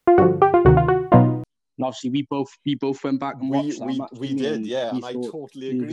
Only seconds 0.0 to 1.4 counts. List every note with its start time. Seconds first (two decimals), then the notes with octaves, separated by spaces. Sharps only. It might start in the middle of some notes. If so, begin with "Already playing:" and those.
0.07 F4
0.18 G2 D3 F3 F#4
0.42 G4
0.54 F4
0.65 D2 C3 D#3 F#4
0.77 F4
0.88 F#4
1.12 B2 F#3 B3 D#4 F4